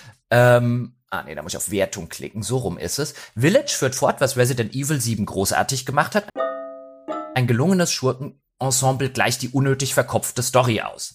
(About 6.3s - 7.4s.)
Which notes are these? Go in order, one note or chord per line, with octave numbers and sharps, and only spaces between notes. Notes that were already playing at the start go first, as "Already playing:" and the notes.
C#4 C5 E5 D#6
D#4 D#5 F5 E6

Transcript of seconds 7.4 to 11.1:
Ein gelungenes Schurkenensemble gleicht die unnötig verkopfte Story aus.